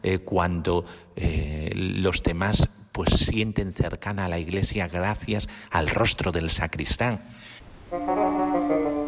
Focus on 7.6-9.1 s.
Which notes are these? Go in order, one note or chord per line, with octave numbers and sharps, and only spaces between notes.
F3 D4
F#3
G#3
F#3
F#3
F3
D#3
D3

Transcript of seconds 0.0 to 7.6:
cuando los demás pues sienten cercana a la iglesia gracias al rostro del sacristán.